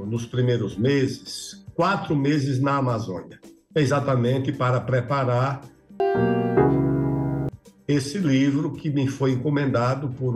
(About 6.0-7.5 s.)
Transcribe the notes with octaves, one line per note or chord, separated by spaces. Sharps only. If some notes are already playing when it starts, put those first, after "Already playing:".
Already playing: F4 G4
B2 F#3 A#3
C#2 C#3 E3 F#4 G#4